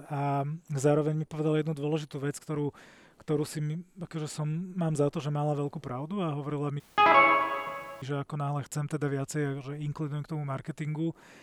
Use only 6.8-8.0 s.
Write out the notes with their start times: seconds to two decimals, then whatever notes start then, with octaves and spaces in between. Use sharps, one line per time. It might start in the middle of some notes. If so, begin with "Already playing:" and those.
6.98 G#4
7.06 E4
7.14 C#5